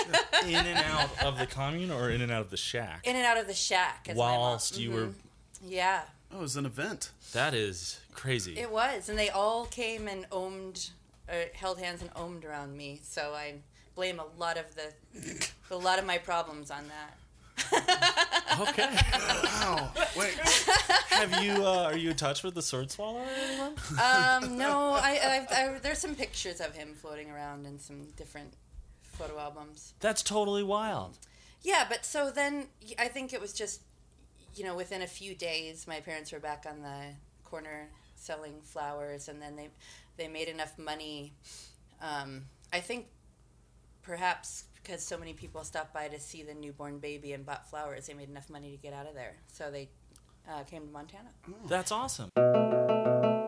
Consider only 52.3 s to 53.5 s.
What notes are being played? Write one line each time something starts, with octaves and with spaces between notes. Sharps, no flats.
B2
A3
B2
A3
B2
A3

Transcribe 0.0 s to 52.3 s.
In and out of the commune, or in and out of the shack. in and out of the shack. as my mom- Whilst you were. Mhm. yeah, Oh, it was an event. That is crazy. It was, and they all came and ohmed, uh, held hands and ohmed around me. So I blame a lot of the, a lot of my problems on that. Okay. Wow. Wait. Have you? Uh, are you in touch with the sword swallower? or anyone? Um, no, I, I've, I, there's some pictures of him floating around in some different photo albums. That's totally wild. Yeah, but so then I think it was just, you know, within a few days, my parents were back on the corner selling flowers, and then they they made enough money. Um, I think perhaps because so many people stopped by to see the newborn baby and bought flowers, they made enough money to get out of there. So they uh, came to Montana. That's awesome.